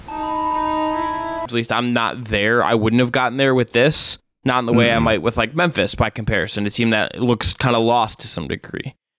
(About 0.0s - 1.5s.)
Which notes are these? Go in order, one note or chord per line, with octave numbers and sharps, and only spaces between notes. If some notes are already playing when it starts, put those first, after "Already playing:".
D#4 A5
B5
B5
D#4 A#5
A5
E4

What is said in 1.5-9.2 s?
At least I'm not there. I wouldn't have gotten there with this. not in the way mm-hmm. I might with like Memphis by comparison, a team that looks kind of lost to some degree.